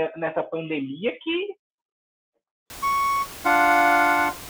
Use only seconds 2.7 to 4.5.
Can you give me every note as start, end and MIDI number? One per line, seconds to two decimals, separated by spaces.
2.82 3.22 85
3.45 4.28 62
3.45 4.28 65
3.45 4.28 77
3.45 4.28 78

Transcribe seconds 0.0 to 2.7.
nessa pandemia que.